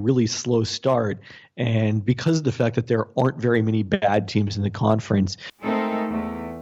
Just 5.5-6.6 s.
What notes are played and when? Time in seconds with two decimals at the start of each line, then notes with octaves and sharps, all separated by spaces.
5.62 G#3 A3 C4 D#4 A4 A#4
6.10 E2 A3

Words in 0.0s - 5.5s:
really slow start and because of the fact that there aren't very many bad teams in the conference,